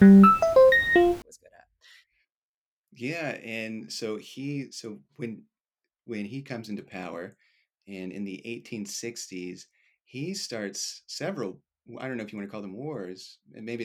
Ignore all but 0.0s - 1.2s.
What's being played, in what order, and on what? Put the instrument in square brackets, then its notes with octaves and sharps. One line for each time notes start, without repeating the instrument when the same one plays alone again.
[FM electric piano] G3
E6
E5
C5
A#6
F4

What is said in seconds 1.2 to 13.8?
was good at. Yeah, and so he so when when he comes into power, and in the 1860s, he starts several. I don't know if you want to call them wars. Maybe